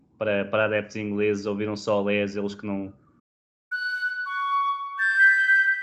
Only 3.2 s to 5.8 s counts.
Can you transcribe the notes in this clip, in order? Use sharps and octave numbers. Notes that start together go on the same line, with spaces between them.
F#6
C#6
G6 A6
B6